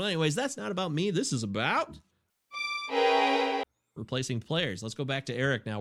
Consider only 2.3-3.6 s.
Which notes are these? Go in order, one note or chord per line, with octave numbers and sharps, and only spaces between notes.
D6
C#4 G#4 A#4 B4 E5 G5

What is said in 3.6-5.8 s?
replacing players. Let's go back to Eric now.